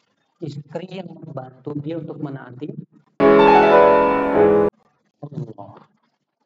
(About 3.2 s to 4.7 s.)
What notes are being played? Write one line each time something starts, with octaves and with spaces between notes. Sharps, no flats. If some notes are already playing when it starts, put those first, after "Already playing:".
Already playing: F#2 E3 G#3 C#5 E5
A5
G#5
F#5
E5
B4 D5
G#2 E3 G#3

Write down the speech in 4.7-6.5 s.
Allah.